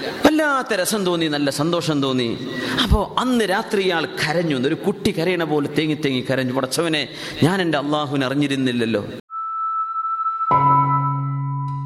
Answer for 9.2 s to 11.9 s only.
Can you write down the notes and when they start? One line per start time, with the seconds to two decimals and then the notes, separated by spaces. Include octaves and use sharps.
9.31 E6
10.51 C#3 B5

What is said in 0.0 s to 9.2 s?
വല്ലാത്ത രസം തോന്നി നല്ല സന്തോഷം തോന്നി. അപ്പോ അന്ന് രാത്രി ഇയാൾ കരഞ്ഞു. ഒരു കുട്ടി കരയണ പോലെ തേങ്ങി തേങ്ങി കരഞ്ഞു. പടച്ചവനെ ഞാൻ എന്റെ അള്ളാഹുവിനെ അറിഞ്ഞിരുന്നില്ലല്ലോ.